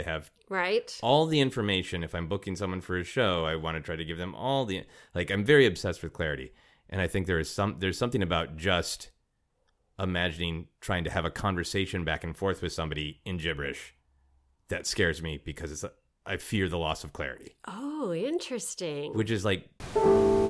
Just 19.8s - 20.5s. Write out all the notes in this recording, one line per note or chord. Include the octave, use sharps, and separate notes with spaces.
A4
G2 E3 A3 G4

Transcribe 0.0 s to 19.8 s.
have Right? all the information. If I'm booking someone for a show, I want to try to give them all the like I'm very obsessed with clarity. And I think there is some there's something about just imagining trying to have a conversation back and forth with somebody in gibberish that scares me because it's I fear the loss of clarity Oh, interesting. which is like